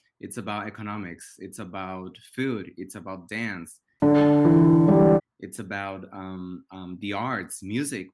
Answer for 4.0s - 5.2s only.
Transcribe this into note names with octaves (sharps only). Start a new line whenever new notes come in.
D3
E3
G3